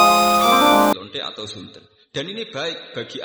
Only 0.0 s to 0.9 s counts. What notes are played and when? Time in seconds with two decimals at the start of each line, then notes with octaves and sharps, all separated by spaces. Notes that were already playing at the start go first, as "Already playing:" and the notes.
Already playing: F3 G#3 D#6
0.41 A#3 D6
0.52 C4
0.61 D4
0.71 G#3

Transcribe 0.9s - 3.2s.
lonte atau sundel. Dan ini baik bagi